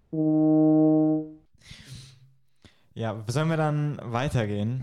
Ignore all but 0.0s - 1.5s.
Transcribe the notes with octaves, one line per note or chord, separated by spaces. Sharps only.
D#3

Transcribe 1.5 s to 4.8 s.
Ja, sollen wir dann weitergehen?